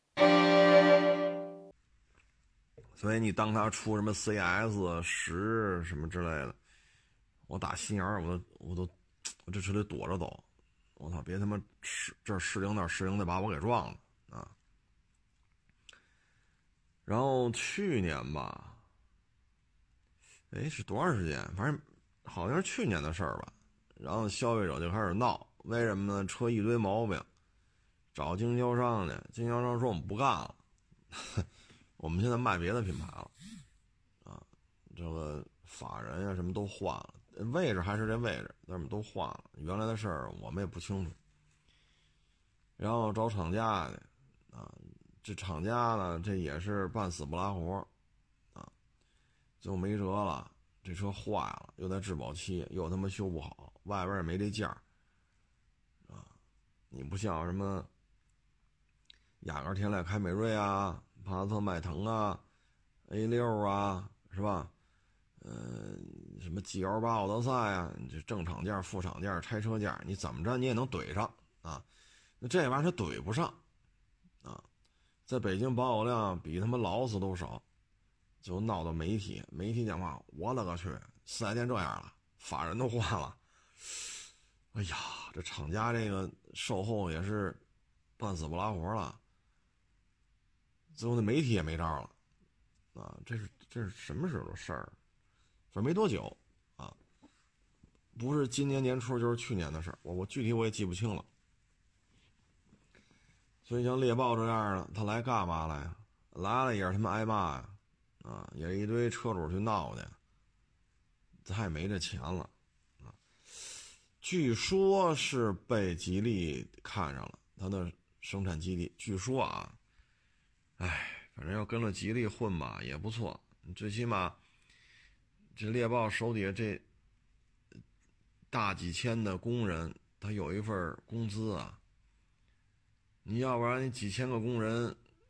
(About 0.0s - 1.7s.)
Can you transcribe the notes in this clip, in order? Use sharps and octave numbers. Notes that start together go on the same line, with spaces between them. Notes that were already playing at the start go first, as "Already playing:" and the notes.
F3 G3 D4